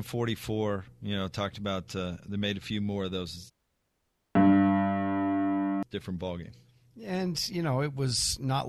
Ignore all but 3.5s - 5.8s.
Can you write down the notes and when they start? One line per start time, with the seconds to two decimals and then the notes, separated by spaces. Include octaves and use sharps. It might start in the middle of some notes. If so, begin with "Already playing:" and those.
4.35 G2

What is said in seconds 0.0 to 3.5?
of 44. You know, talked about uh, they made a few more of those. It's